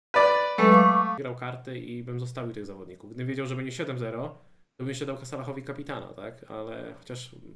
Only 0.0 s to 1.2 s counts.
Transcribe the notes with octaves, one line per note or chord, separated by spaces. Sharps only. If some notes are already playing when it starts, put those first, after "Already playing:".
B4 D5
F#3 G#3 A3 B4
F5 C#6 D6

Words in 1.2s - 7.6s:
grał karty i bym zostawił tych zawodników. Gdybym wiedział, że będzie 7-0, to bym jeszcze dał Salahowi kapitana, tak? Ale chociaż